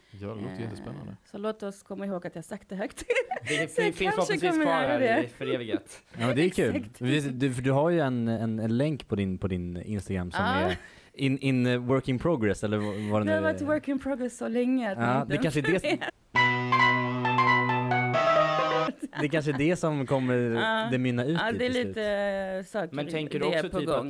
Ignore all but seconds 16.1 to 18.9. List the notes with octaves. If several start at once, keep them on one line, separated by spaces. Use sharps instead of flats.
B2 B5
C6
B5
A5
C6
B5
A5
F#5
D#3 E5
E5
D#5
C5
B4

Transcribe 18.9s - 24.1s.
Det är kanske är det som kommer Ja. det mynna ut Ja, i det är lite eh, saker Men tänker du är också typ gång.